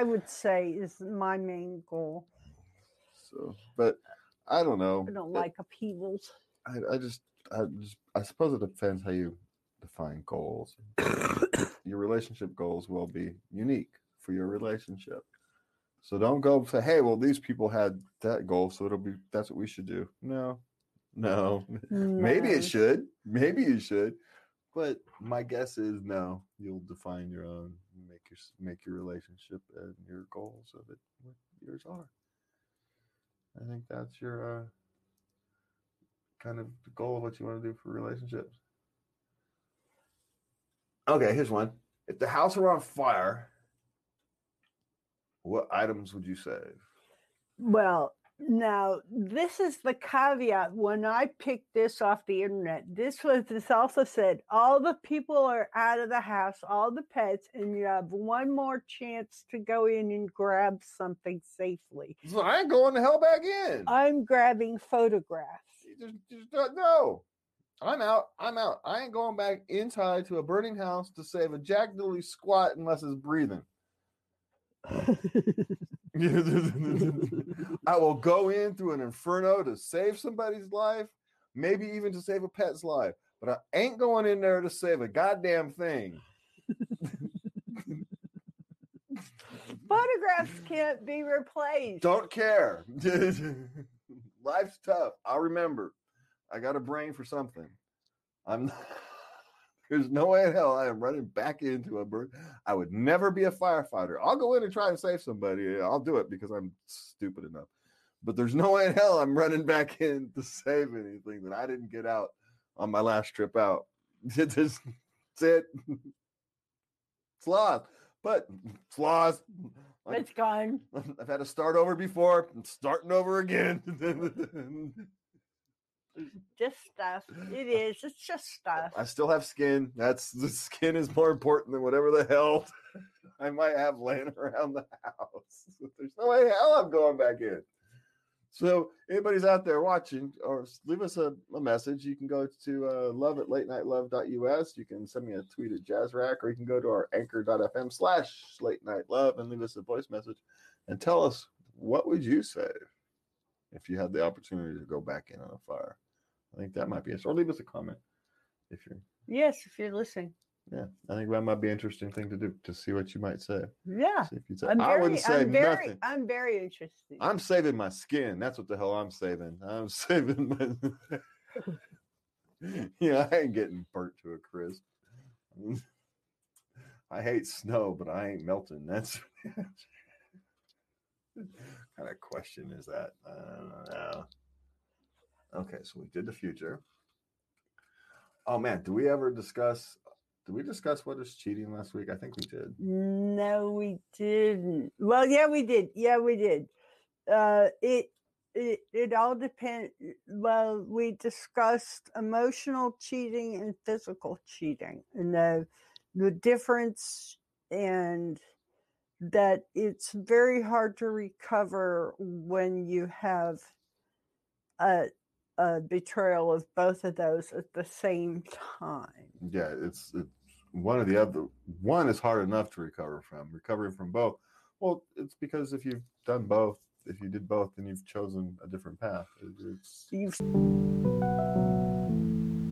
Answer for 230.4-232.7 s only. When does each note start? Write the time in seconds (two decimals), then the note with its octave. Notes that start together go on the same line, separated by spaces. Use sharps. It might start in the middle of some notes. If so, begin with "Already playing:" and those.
Already playing: E2 D3 G3 A4
230.54 E2 D3 G3
231.05 C#2 B2 F#3 B4
231.22 F#5
231.39 E5
231.55 C#2 B2 F#3
232.06 F#2 E3 A3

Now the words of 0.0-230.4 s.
would say, is my main goal. So, but I don't know. I don't like upheavals. I, I just, I just, I suppose it depends how you define goals. your relationship goals will be unique for your relationship. So don't go say, "Hey, well, these people had that goal, so it'll be that's what we should do." No, no. Maybe it should. Maybe you should. But my guess is no. You'll define your own, make your make your relationship and your goals of it what yours are. I think that's your uh, kind of goal of what you want to do for relationships. Okay, here's one. If the house were on fire, what items would you save? Well, now this is the caveat. When I picked this off the internet, this was this also said all the people are out of the house, all the pets, and you have one more chance to go in and grab something safely. So I ain't going the hell back in. I'm grabbing photographs. You just, just don't no. I'm out. I'm out. I ain't going back inside to a burning house to save a Jack Dooley squat unless it's breathing. I will go in through an inferno to save somebody's life, maybe even to save a pet's life, but I ain't going in there to save a goddamn thing. Photographs can't be replaced. Don't care. Life's tough. I'll remember. I got a brain for something. I'm there's no way in hell I am running back into a bird. I would never be a firefighter. I'll go in and try and save somebody. I'll do it because I'm stupid enough. But there's no way in hell I'm running back in to save anything that I didn't get out on my last trip out. That's it. It's lost. But it's lost. It's gone. I've had to start over before. I'm starting over again. Just stuff. It is. It's just stuff. I still have skin. That's the skin is more important than whatever the hell I might have laying around the house. There's no way hell I'm going back in. So anybody's out there watching, or leave us a, a message. You can go to uh, love at late night love.us. You can send me a tweet at jazzrack, or you can go to our anchor.fm slash late night love and leave us a voice message and tell us what would you save if you had the opportunity to go back in on a fire. I think that might be it. Or leave us a comment if you're Yes, if you're listening. yeah, I think that might be an interesting thing to do to see what you might say. Yeah. See if you say, I'm I wouldn't say I'm very, nothing. I'm very interested. I'm saving my skin. That's what the hell I'm saving. I'm saving my. yeah, I ain't getting burnt to a crisp. I hate snow, but I ain't melting. That's kind of question is that? I don't know. Okay, so we did the future. Oh man, do we ever discuss? Did we discuss what is cheating last week? I think we did. No, we didn't. Well, yeah, we did. Yeah, we did. Uh, it it it all depends. Well, we discussed emotional cheating and physical cheating, and the the difference, and that it's very hard to recover when you have a a betrayal of both of those at the same time. Yeah, it's, it's one or the other. One is hard enough to recover from. Recovering from both, well, it's because if you've done both, if you did both, then you've chosen a different path. It- It's You've